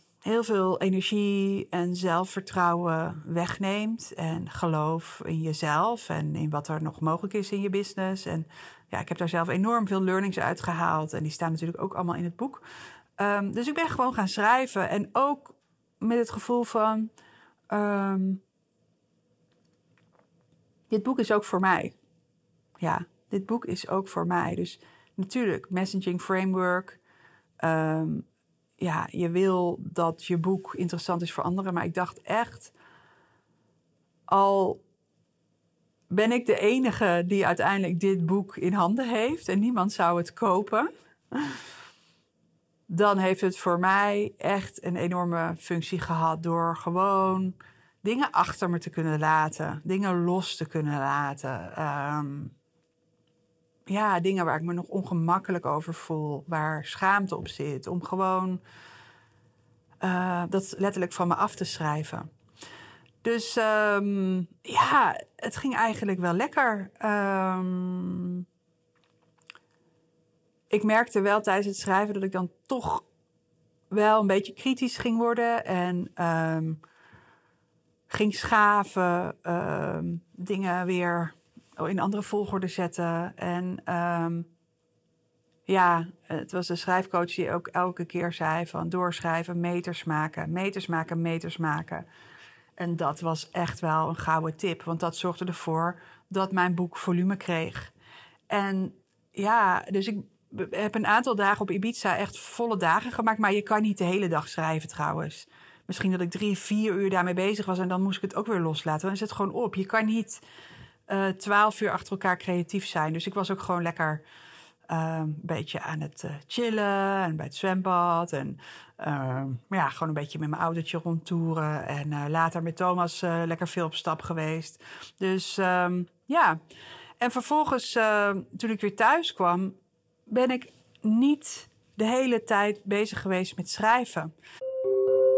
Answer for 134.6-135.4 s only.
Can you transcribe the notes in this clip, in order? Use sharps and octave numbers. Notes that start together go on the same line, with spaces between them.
C5
G4
C5